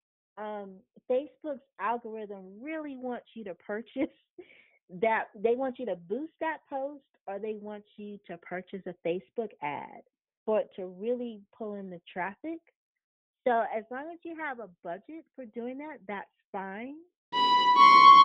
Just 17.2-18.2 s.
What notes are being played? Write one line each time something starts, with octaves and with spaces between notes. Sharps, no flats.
B5
C6 C#6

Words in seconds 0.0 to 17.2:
um, Facebook's algorithm really wants you to purchase that. They want you to boost that post, or they want you to purchase a Facebook ad for it to really pull in the traffic. So as long as you have a budget for doing that, that's fine.